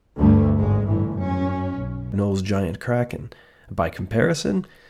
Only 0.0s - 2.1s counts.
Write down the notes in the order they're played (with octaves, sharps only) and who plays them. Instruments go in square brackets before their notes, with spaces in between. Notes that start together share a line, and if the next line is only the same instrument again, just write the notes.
[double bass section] D2 G2 G3 A3
G#1 G#3
G1 A2 E3
F#2 C#4
B1